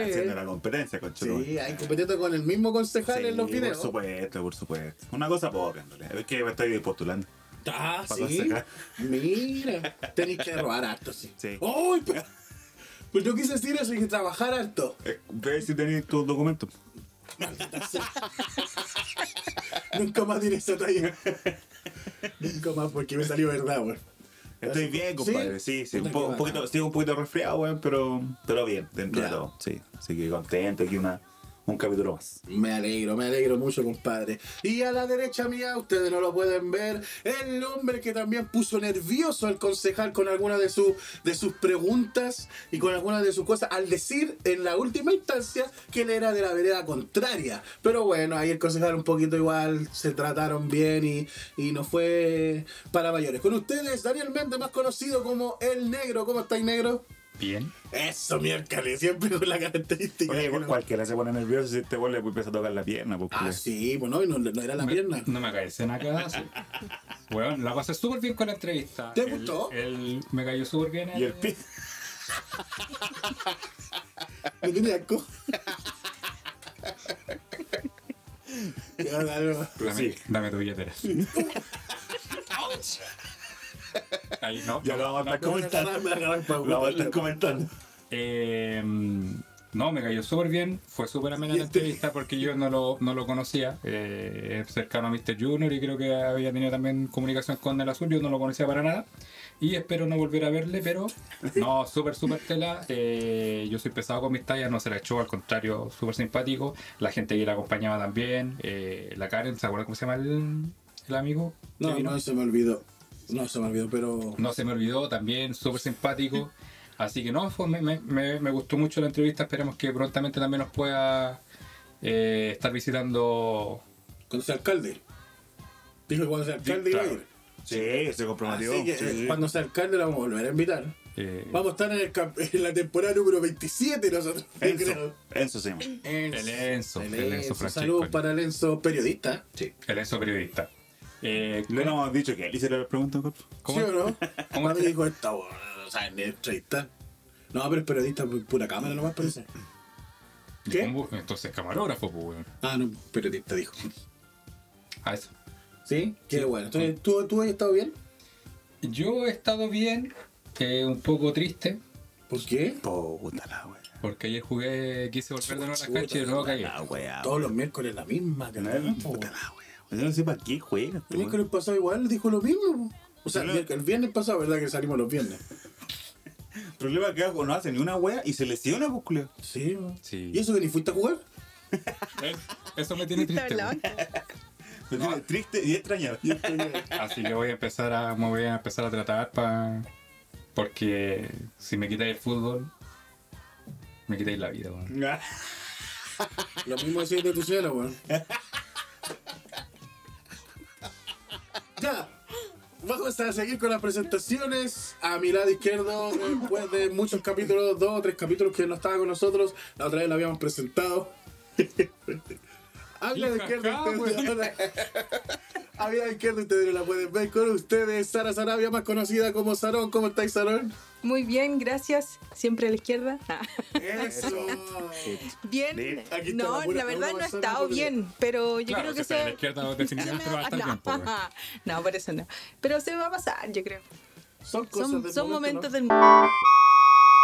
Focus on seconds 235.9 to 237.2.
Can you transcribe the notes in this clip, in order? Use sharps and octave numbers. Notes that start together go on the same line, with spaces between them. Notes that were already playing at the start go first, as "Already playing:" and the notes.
Already playing: A3 D4 G4
B5 C#6
C6 D6
C#6 D#6